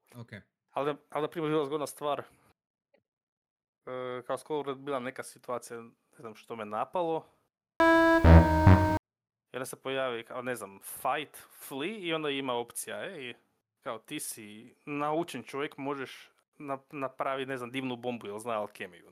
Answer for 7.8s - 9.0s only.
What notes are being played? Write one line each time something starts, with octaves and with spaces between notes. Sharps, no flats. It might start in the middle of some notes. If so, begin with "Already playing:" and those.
Already playing: E4
E2 D#4
F#2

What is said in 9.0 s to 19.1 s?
i onda se pojavi, kao ne znam, fight, flee i onda ima opcija, e, i kao ti si naučen čovjek, možeš na- napraviti, ne znam, divnu bombu ili zna alkemiju,